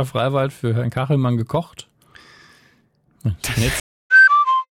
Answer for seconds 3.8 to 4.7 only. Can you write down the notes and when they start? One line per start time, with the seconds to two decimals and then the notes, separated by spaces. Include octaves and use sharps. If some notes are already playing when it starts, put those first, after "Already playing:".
4.12 G6
4.29 D6
4.46 C6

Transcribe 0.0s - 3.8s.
Freiwald für Herrn Kachelmann gekocht. Jetzt